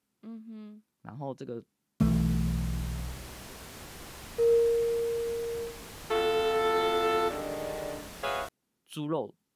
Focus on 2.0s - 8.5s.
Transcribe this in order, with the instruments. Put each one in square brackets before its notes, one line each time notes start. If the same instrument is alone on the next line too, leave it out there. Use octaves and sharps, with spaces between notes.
[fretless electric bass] B1 E3 A3
[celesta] A#4
[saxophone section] F2 F4 F#4 A4
D3 D#3 G3 G#3 D4
F#4 G#4 B4 C#5 E5 F5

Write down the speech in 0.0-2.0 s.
嗯哼，然后这个